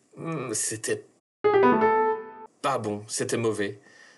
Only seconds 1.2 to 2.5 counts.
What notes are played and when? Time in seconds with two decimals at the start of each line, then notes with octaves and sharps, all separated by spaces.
1.44 G#4
1.54 G4
1.63 B3
1.72 A3
1.81 A4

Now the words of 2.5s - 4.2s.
pas bon, c'était mauvais.